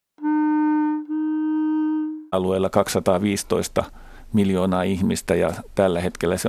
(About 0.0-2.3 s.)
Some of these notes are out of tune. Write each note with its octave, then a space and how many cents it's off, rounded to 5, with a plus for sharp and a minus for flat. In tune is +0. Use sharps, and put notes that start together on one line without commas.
D#4 -40
D#4 -10